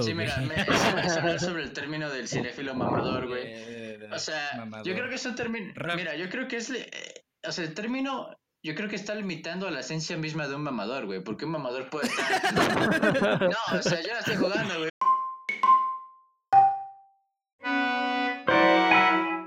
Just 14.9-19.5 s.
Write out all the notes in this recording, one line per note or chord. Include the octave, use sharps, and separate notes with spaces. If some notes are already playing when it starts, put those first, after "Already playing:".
C6
C#7
C6
G5
B3 C#4 B4
F#3 E4 A#4 C5 D5 F#5
G#5 B5 E6